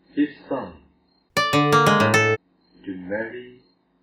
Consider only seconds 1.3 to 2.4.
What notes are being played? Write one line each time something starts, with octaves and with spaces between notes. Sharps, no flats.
D5
D3
A#3
G#3
A2
A4